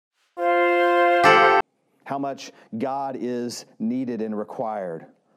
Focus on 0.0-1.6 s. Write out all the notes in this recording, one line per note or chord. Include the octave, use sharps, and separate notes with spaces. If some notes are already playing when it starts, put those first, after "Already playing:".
F4 C5
G4 A4 F#5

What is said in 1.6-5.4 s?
how much God is needed and required.